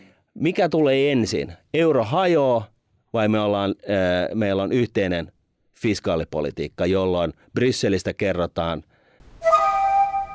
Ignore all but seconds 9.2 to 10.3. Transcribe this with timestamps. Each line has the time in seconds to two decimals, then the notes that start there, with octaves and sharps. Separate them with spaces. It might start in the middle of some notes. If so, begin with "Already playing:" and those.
9.44 E5
9.51 D#6
9.59 G5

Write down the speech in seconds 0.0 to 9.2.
Mikä tulee ensin? Euro hajoaa vai me ollaan, äh, meillä on yhteinen fiskaalipolitiikka, jolloin Brysselistä kerrotaan